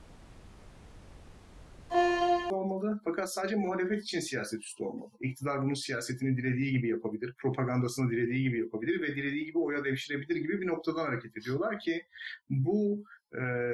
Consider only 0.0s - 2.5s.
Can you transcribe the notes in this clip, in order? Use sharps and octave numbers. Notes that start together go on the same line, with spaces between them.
F4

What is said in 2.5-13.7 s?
olmalı. Fakat sadece muhalefet için siyaset üstü olmalı. İktidar bunun siyasetini dilediği gibi yapabilir. Propagandasını dilediği gibi yapabilir ve dilediği gibi oya devşirebilir gibi bir noktadan hareket ediyorlar ki bu e,